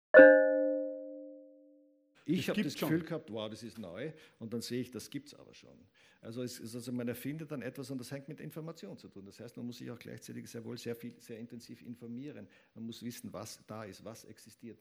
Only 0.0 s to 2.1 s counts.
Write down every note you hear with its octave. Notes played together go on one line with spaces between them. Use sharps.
D4 C5 D#5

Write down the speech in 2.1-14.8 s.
ich habe das Gefühl gehabt, wow, das ist neu und dann sehe ich, das gibt es aber schon. Also, es, also man erfindet dann etwas und das hängt mit Information zu tun. Das heißt, man muss sich auch gleichzeitig sehr wohl sehr viel, sehr intensiv informieren. Man muss wissen, was da ist, was existiert.